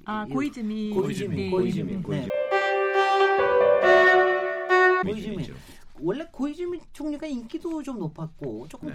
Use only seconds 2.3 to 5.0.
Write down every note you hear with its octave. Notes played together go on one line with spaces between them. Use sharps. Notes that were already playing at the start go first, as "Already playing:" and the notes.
Already playing: C5 D5
G4
G4
B4 C#5
C5 D5
F#4 D5 E5
F#4